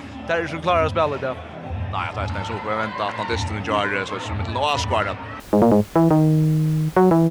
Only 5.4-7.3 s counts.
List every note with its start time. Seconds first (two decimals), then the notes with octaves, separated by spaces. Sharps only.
5.53 G#2
5.62 A#2
5.72 G#2
5.96 E3
6.11 D#3
6.96 F#3
7.11 E3